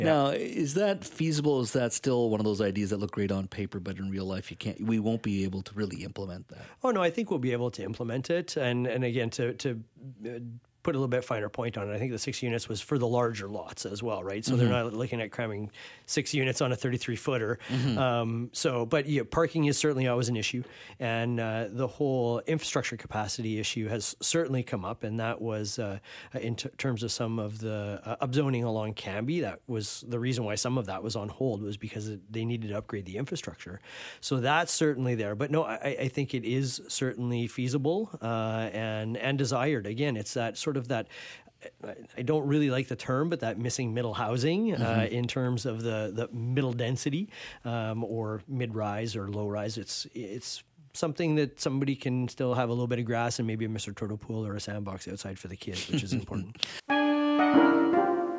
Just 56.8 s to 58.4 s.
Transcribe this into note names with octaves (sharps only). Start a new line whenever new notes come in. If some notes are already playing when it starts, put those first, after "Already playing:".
D4 G#5
D#5 F#5
C#4 E4 A#4
F4 G4